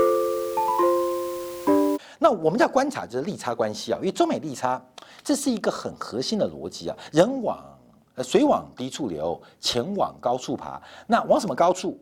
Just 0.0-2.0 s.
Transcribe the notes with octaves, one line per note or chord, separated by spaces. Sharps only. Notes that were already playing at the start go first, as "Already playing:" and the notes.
Already playing: F4 A4 C5 D6
A5
B5
F4 C5 C6
D4 G4 D5 B5